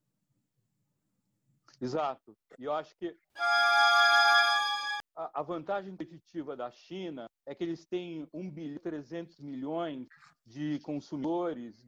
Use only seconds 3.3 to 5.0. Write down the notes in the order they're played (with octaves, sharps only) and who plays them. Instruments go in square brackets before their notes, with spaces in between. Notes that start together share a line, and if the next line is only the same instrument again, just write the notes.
[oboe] F5 [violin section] G#5 D6 G#6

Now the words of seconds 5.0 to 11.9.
a vantagem competitiva da China é que eles têm 1 bilhão 300 milhões de consumidores,